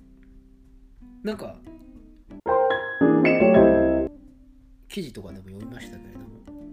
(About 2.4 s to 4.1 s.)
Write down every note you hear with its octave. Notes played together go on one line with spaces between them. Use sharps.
A#4 C5 G5 C6
G#6
E3 A#3 D4 G#4
C4 F4 D#5 C#7 E7
F#3 A3 F4 G4 C#5 D5
C2 C3 E4 C5 D#5 G#6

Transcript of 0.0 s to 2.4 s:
なんか